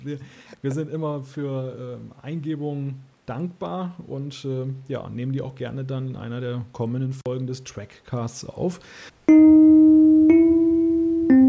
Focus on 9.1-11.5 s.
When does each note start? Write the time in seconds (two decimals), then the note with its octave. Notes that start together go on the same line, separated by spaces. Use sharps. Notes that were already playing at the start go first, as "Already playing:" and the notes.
9.29 D#4
10.30 E4
11.30 C4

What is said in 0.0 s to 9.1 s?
Wir, wir sind immer für ähm, Eingebungen dankbar und äh, ja, nehmen die auch gerne dann in einer der kommenden Folgen des Trackcasts auf.